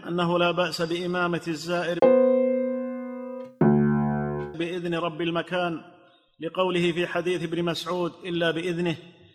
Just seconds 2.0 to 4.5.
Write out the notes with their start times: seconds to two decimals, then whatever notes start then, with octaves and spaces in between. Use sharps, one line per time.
2.02 B3 C5
3.61 D2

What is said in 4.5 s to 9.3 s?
بإذن رب المكان لقوله في حديث ابن مسعود إلا بإذنه